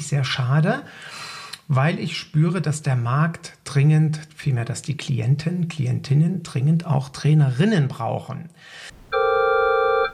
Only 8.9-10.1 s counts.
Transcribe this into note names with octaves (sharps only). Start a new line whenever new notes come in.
A4 A#4 C5 G5 D6 F6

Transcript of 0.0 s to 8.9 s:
ich sehr schade weil ich spüre, dass der Markt dringend, vielmehr, dass die Klienten, Klientinnen dringend auch Trainerinnen brauchen.